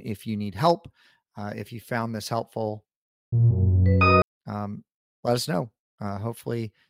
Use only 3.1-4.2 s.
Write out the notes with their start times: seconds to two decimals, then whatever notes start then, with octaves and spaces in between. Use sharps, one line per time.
3.32 A#2
3.50 F#2
3.86 B4
4.01 F#4 A#4 D#5 D#6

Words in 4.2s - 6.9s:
um, let us know. Uh, hopefully,